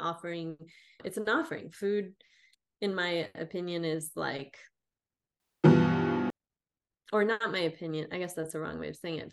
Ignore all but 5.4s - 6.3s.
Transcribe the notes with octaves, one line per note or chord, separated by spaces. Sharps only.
G2 B2 E3 F3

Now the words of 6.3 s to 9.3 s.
or not my opinion. I guess that's the wrong way of saying it.